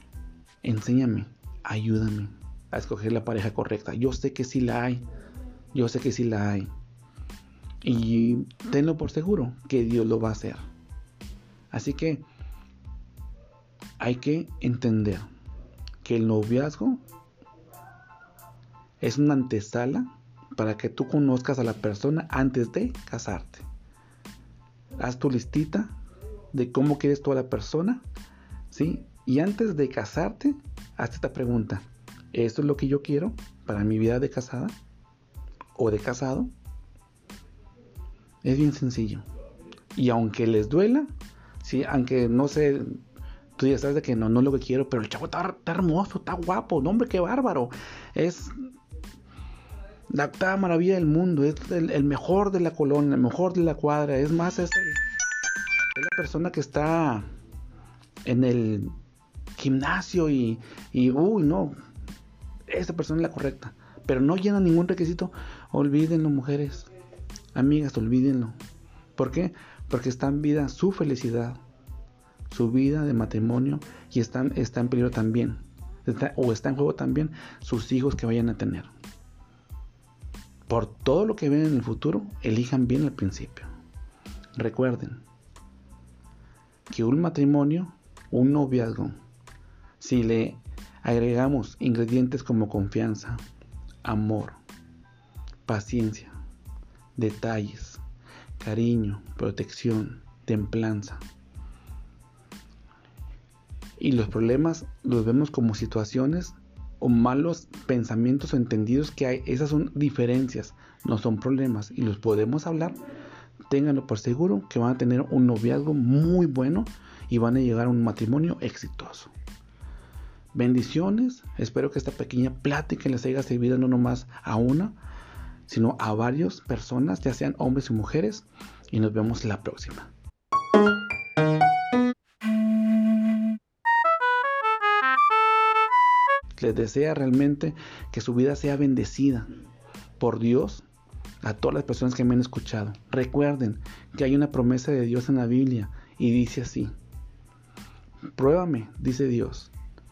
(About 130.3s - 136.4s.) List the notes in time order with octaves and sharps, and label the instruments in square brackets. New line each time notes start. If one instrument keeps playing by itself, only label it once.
[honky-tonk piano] C#6
G#3
F6
D7
D#3
F#5
B3
[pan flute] A3
[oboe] A#5
E5
B4
C#5
A4
G#4
C4
D6
A4
A4
B5
C#5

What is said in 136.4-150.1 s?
Les desea realmente que su vida sea bendecida por Dios a todas las personas que me han escuchado. Recuerden que hay una promesa de Dios en la Biblia y dice así. Pruébame, dice Dios,